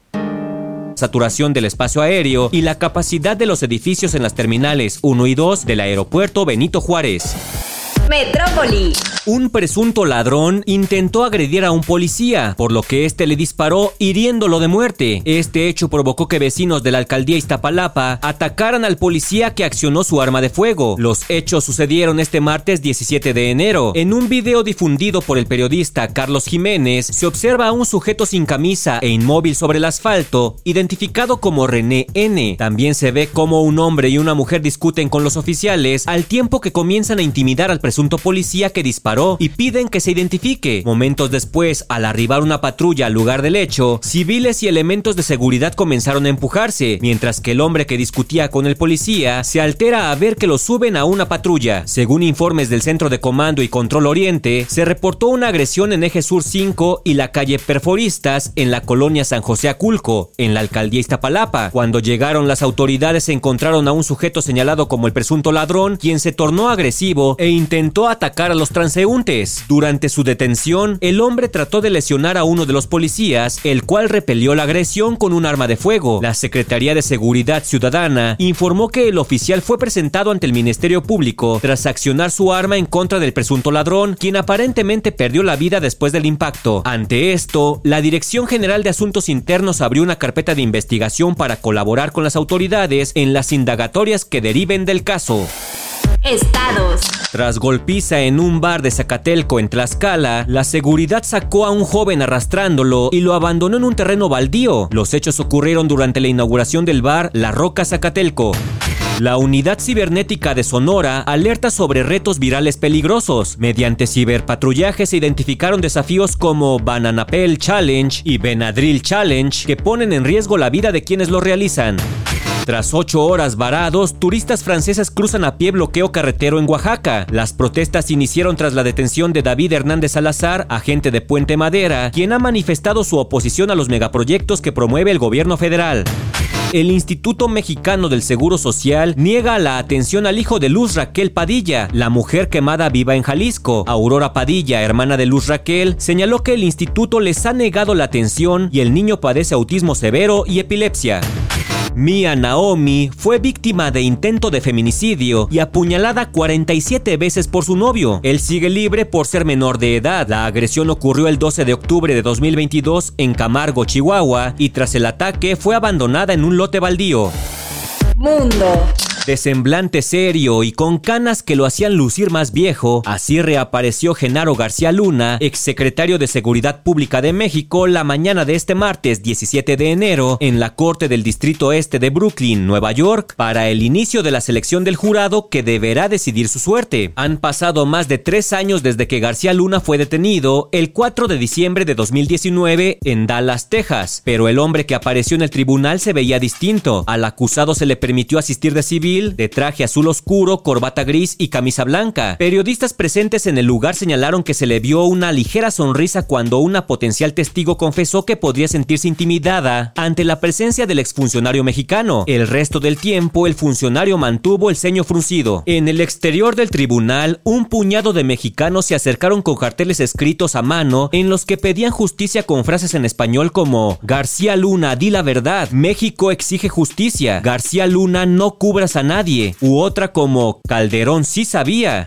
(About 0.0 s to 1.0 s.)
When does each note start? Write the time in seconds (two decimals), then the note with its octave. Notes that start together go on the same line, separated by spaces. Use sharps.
0.14 D#3 G3 G#3 D4 A4 D#5